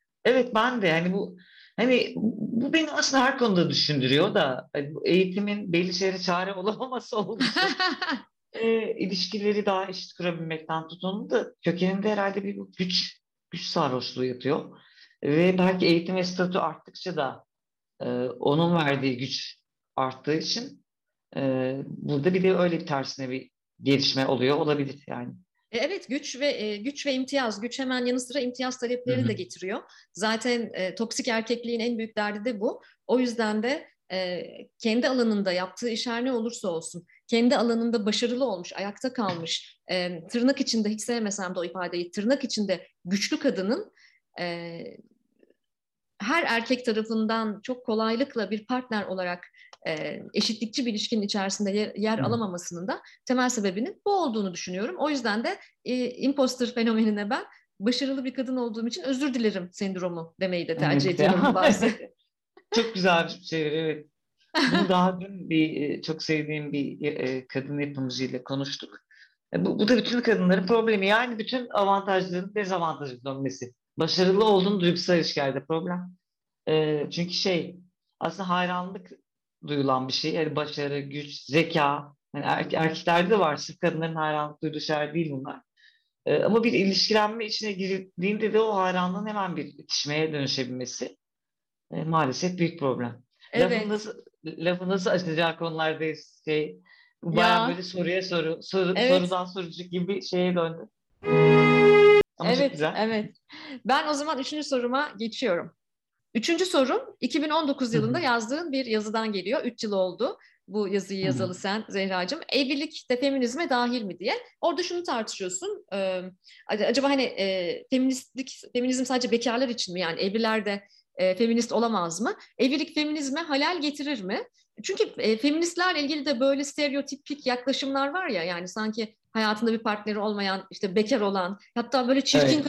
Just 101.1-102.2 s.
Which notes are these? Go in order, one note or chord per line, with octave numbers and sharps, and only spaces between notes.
D#3 B3 G#4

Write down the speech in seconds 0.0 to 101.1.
evet ben de yani bu hani bu beni aslında her konuda düşündürüyor da hani bu eğitimin belli şeylere çare olamaması olduğu e, ilişkileri daha eşit kurabilmekten tutun da kökeninde herhalde bir güç güç sarhoşluğu yatıyor. Ve belki eğitim ve statü arttıkça da e, onun verdiği güç arttığı için e, burada bir de öyle bir tersine bir gelişme oluyor olabilir yani. E, evet güç ve e, güç ve imtiyaz. Güç hemen yanı sıra imtiyaz talepleri Hı-hı. de getiriyor. Zaten e, toksik erkekliğin en büyük derdi de bu. O yüzden de e, kendi alanında yaptığı iş her ne olursa olsun, kendi alanında başarılı olmuş, ayakta kalmış, e, tırnak içinde hiç sevmesem de o ifadeyi, tırnak içinde güçlü kadının e, her erkek tarafından çok kolaylıkla bir partner olarak e, eşitlikçi bir ilişkinin içerisinde yer, yer alamamasının da temel sebebinin bu olduğunu düşünüyorum. O yüzden de e, imposter fenomenine ben başarılı bir kadın olduğum için özür dilerim sendromu demeyi de tercih evet, ediyorum bazen. çok güzel bir şey, evet. Bunu daha dün bir e, çok sevdiğim bir e, kadın yapımcıyla konuştuk. E, bu, bu da bütün kadınların problemi. Yani bütün avantajların dezavantajı dönmesi başarılı olduğun duygusal ilişkilerde problem. E, çünkü şey aslında hayranlık duyulan bir şey. Yani başarı, güç, zeka. Yani er, erkeklerde de var. Sırf kadınların hayranlık duyduğu şeyler değil bunlar. E, ama bir ilişkilenme içine girdiğinde de o hayranlığın hemen bir itişmeye dönüşebilmesi e, maalesef büyük problem. Evet. Lafı nasıl, lafı nasıl açacağı konulardayız. Şey, bayağı böyle soruya soru, soru evet. sorudan sorucuk gibi şeye döndü.